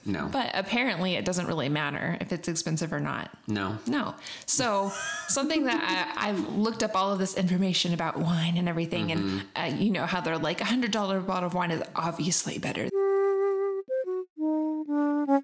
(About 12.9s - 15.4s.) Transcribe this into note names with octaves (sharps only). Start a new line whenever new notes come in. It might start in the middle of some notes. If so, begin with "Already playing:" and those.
G4
C5
F#4
D#4
D4
C#4